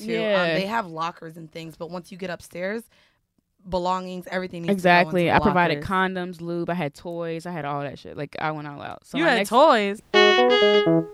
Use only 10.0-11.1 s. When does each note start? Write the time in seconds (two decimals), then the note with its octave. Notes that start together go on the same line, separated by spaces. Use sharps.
10.14 G#3 F#4
10.38 B3
10.50 G#4
10.62 G#3
10.86 E3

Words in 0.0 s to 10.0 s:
Um, Yeah. they have lockers and things, but once you get upstairs, belongings, everything needs exactly. I provided condoms, lube. I had toys. I had all that shit. Like I went all out. So you had next- toys.